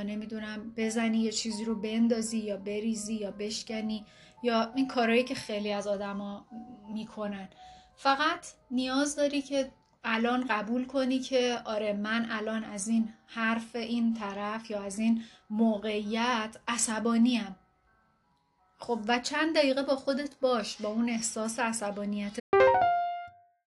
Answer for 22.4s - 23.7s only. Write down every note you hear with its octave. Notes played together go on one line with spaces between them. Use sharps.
G4
C5
A#5
F#5
F5